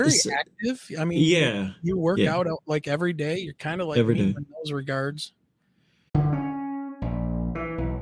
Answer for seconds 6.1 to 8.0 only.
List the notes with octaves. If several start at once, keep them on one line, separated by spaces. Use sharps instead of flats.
D3
C#4
A#1
E3
B1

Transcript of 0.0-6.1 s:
very s- active. I mean, yeah, you work yeah. out uh, like every day. You're kind of like Every day. in those regards.